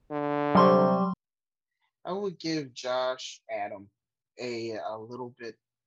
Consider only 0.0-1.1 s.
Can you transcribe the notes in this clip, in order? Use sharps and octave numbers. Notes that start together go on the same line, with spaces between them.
D3
C3 F#3 G3 C6 C#6